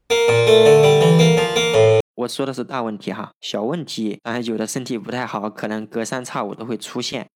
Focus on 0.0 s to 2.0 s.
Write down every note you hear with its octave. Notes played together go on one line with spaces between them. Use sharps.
A#3
A#2
A3
D3
G3
E3
A#3
F3
A#3
A2